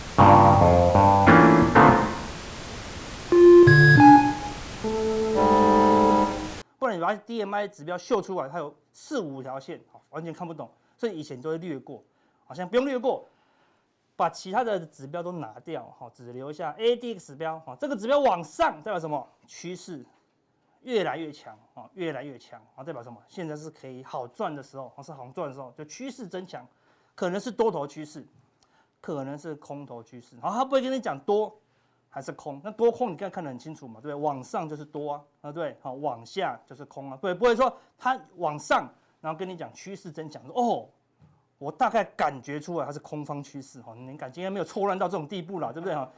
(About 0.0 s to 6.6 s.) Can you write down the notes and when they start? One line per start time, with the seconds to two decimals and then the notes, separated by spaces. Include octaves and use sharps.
0.18 G2 A#2 C#3
0.61 F2
0.95 G2
1.27 E3 A3 A#3 C#4 D4 F4
1.75 A#2 D3 D#3 A3 B3 C4
3.32 F4
3.67 A#2 D3 G#6
3.97 D4 G#5
4.84 A3
5.36 G#2 G3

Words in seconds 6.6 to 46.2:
不然你把 DMI 指标秀出来，它有四五条线，好，完全看不懂，所以以前都会略过，好像不用略过。把其他的指标都拿掉，哈，只留下 ADX 指标，哈，这个指标往上代表什么？趋势越来越强，啊，越来越强，啊，代表什么？现在是可以好赚的时候，是好赚的时候，就趋势增强，可能是多头趋势，可能是空头趋势，好，他不会跟你讲多还是空，那多空你刚才看得很清楚嘛，对不对？往上就是多啊，啊，对，好，往下就是空啊，对，不会说它往上，然后跟你讲趋势增强，哦。我大概感觉出来它是空方趋势哈，你感觉应该没有错乱到这种地步了，对不对哈？